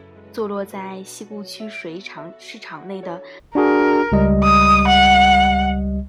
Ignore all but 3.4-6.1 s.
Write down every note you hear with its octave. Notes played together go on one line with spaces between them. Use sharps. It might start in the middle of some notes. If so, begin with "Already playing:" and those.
D4 F#4 G#4 A#4
C#2 G3 D#5
D#6
F#5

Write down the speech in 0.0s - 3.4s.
坐落在西固区水厂市场内的